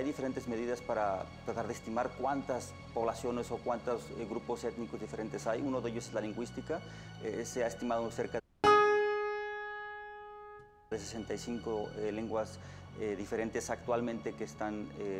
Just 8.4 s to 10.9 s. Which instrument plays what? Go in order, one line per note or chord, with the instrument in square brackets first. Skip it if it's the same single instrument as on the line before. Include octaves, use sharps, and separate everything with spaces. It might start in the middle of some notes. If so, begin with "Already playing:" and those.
[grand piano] G#4 D#6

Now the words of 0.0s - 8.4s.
diferentes medidas para tratar de estimar cuántas poblaciones o cuántos eh, grupos étnicos diferentes hay. Uno de ellos es la lingüística. Eh, se ha estimado cerca